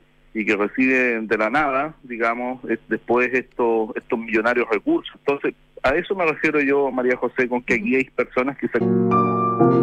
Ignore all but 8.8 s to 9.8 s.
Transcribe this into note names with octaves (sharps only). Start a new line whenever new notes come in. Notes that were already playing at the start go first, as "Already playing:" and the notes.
Already playing: A#2 F#3 A#3
D6
C3 F3 A#3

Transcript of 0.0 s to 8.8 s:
y que recibe de la nada, digamos, es, después estos, estos millonarios recursos. Entonces, a eso me refiero yo, María José, con que aquí hay personas que se